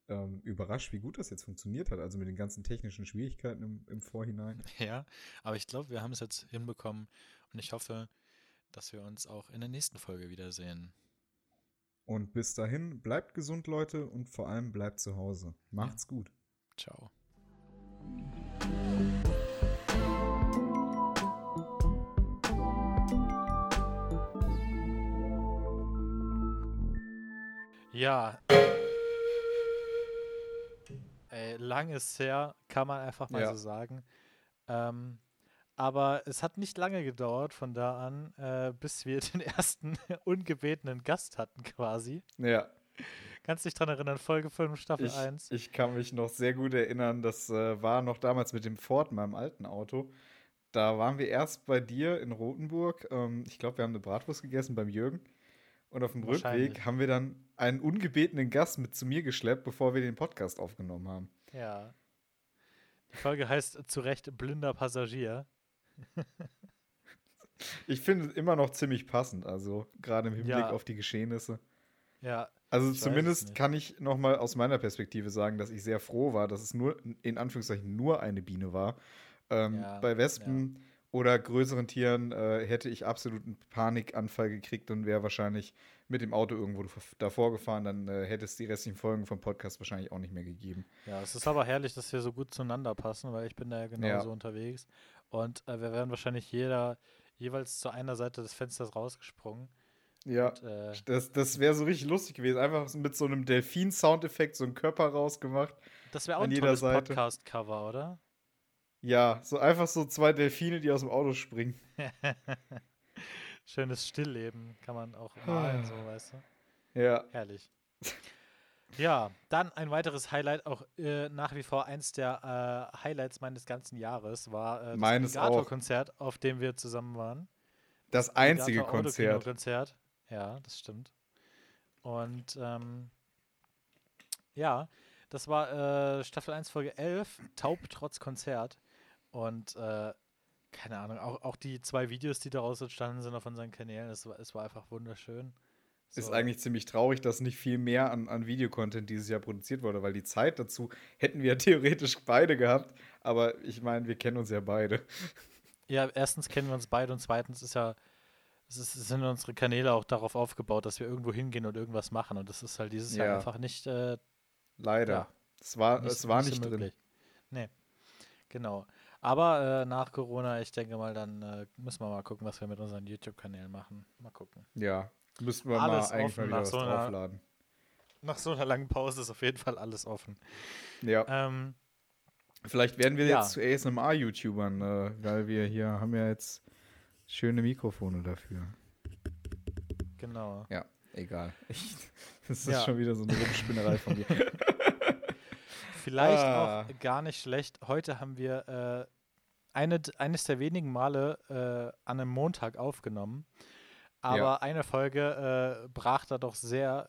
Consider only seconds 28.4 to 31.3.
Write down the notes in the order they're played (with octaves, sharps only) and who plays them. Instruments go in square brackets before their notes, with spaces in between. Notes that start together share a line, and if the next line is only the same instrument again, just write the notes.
[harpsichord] C#3 F3 [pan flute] A#4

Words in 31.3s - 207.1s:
ey, lang ist her, kann man einfach mal ja. so sagen. Ähm, aber es hat nicht lange gedauert von da an, äh, bis wir den ersten ungebetenen Gast hatten quasi. Ja. Kannst du dich daran erinnern, Folge 5, Staffel ich, 1? Ich kann mich noch sehr gut erinnern, das äh, war noch damals mit dem Ford, meinem alten Auto. Da waren wir erst bei dir in Rothenburg. Ähm, ich glaube, wir haben eine Bratwurst gegessen beim Jürgen. Und auf dem Rückweg haben wir dann einen ungebetenen Gast mit zu mir geschleppt, bevor wir den Podcast aufgenommen haben. Ja. Die Folge heißt zu Recht blinder Passagier. ich finde es immer noch ziemlich passend, also gerade im Hinblick ja. auf die Geschehnisse. Ja. Also zumindest kann ich noch mal aus meiner Perspektive sagen, dass ich sehr froh war, dass es nur in Anführungszeichen nur eine Biene war. Ähm, ja, bei Wespen ja oder größeren Tieren äh, hätte ich absoluten Panikanfall gekriegt und wäre wahrscheinlich mit dem Auto irgendwo davor gefahren. Dann äh, hätte es die restlichen Folgen vom Podcast wahrscheinlich auch nicht mehr gegeben. Ja, es ist aber herrlich, dass wir so gut zueinander passen, weil ich bin da ja genauso ja. unterwegs. Und äh, wir wären wahrscheinlich jeder jeweils zu einer Seite des Fensters rausgesprungen. Ja, und, äh, das, das wäre so richtig lustig gewesen. Einfach mit so einem Delfin-Soundeffekt so einen Körper rausgemacht. Das wäre auch ein tolles Podcast-Cover, oder? Ja, so einfach so zwei Delfine, die aus dem Auto springen. Schönes Stillleben kann man auch malen, so, weißt du? Ja. Herrlich. Ja, dann ein weiteres Highlight, auch äh, nach wie vor eins der äh, Highlights meines ganzen Jahres, war äh, das Alligator-Konzert, auf dem wir zusammen waren. Das, das einzige Konzert. Konzert. Ja, das stimmt. Und ähm, ja, das war äh, Staffel 1, Folge 11, Taub trotz Konzert. Und äh, keine Ahnung, auch, auch die zwei Videos, die daraus entstanden sind auf unseren Kanälen, es war, es war einfach wunderschön. So. Ist eigentlich ziemlich traurig, dass nicht viel mehr an, an Videocontent dieses Jahr produziert wurde, weil die Zeit dazu hätten wir theoretisch beide gehabt. Aber ich meine, wir kennen uns ja beide. Ja, erstens kennen wir uns beide und zweitens ist ja es, ist, sind unsere Kanäle auch darauf aufgebaut, dass wir irgendwo hingehen und irgendwas machen. Und das ist halt dieses ja. Jahr einfach nicht. Äh, Leider. Ja, es war nicht, es war nicht, nicht drin. Nee. Genau. Aber äh, nach Corona, ich denke mal, dann äh, müssen wir mal gucken, was wir mit unseren YouTube-Kanälen machen. Mal gucken. Ja, müssen wir alles mal eigentlich mal wieder was so einer, draufladen. Nach so einer langen Pause ist auf jeden Fall alles offen. Ja. Ähm, Vielleicht werden wir ja. jetzt zu ASMR-YouTubern, äh, weil wir hier haben ja jetzt schöne Mikrofone dafür. Genau. Ja, egal. Ich, das ist ja. schon wieder so eine Rumspinnerei von mir. Vielleicht ah. auch gar nicht schlecht. Heute haben wir äh, eine, eines der wenigen Male äh, an einem Montag aufgenommen. Aber ja. eine Folge äh, brach da doch sehr